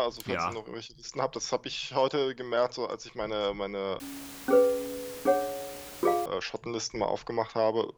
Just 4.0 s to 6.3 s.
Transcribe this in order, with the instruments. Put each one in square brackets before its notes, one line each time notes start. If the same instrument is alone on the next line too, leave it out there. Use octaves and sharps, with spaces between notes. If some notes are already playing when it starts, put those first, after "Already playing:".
Already playing: [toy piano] C#4
C#4 G#4 B4
D4 G#4 C#5 F#5
F4 G#4 D5 F5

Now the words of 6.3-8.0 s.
äh, Schottenlisten mal aufgemacht habe.